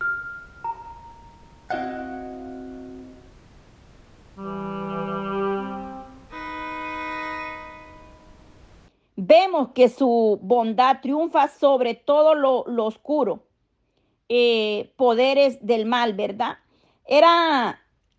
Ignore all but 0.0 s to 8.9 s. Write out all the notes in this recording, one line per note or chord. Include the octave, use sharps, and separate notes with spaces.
F6
A#5
C4 E4 F#4 D#5 F5 F#5
E3 G3
G4
C4
D#4 B4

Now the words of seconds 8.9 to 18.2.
vemos que su bondad triunfa sobre todo lo, oscuro, eh, poderes del mal, ¿verdad? Era